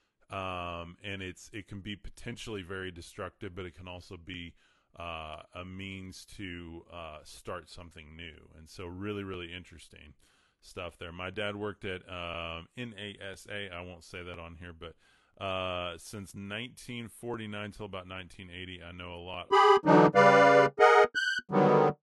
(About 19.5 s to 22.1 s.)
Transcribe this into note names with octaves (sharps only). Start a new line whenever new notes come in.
G4 G#4 B5
D3 E3 F#3 D4 D#4
C#3 G3 B4 D5 F5
G#4 A#4 D#5 F#5
F#6 G6
D3 D#3 F#3 G3 B3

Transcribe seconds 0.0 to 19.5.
Um, and it's it can be potentially very destructive, but it can also be uh, a means to uh, start something new. And so, really, really interesting. stuff there. My dad worked at um, NASA. I won't say that on here, but uh, since 1949 till about 1980, I know a lot.